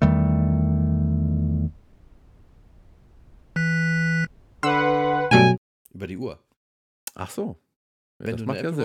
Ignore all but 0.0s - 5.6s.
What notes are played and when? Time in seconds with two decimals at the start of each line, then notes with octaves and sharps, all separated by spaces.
0.02 E2 D#3 G3 A3
3.56 E3 F#6 B6
4.63 D3 B4 F#5 C6 E6
5.31 G2 B2 F#3 A3 G#5 D7